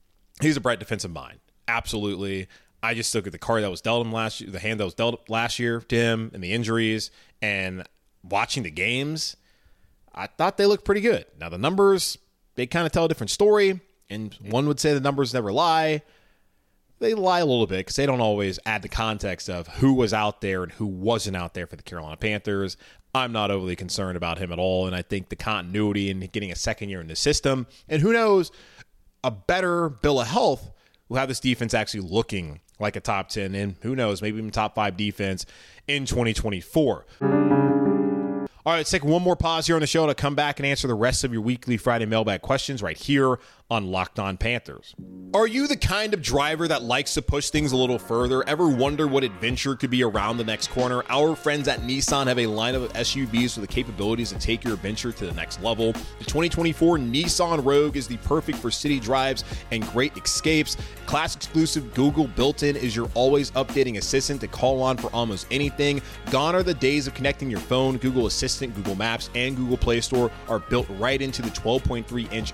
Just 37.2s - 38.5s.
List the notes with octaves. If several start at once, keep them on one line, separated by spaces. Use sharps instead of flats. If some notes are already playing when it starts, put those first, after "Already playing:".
Already playing: C#3 G3
D4
C#3
C#3
G3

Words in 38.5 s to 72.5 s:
All right, let's take one more pause here on the show to come back and answer the rest of your weekly Friday mailbag questions right here on Locked On Panthers. Are you the kind of driver that likes to push things a little further? Ever wonder what adventure could be around the next corner? Our friends at Nissan have a lineup of SUVs with the capabilities to take your adventure to the next level. The 2024 Nissan Rogue is the perfect for city drives and great escapes. Class exclusive Google built in is your always updating assistant to call on for almost anything. Gone are the days of connecting your phone. Google Assistant, Google Maps, and Google Play Store are built right into the 12.3 inch